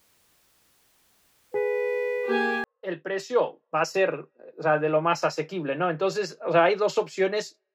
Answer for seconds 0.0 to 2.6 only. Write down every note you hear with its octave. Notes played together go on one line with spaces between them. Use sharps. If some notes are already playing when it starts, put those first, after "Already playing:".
G#4 B4
A#3 G4 G#5